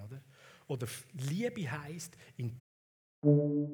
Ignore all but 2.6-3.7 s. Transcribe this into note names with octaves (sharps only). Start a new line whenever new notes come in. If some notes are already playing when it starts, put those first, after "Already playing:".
D3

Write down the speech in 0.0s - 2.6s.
oder? Oder Liebe heißt in